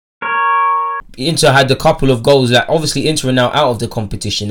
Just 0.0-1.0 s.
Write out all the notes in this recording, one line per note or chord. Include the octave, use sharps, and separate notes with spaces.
A#4 C#5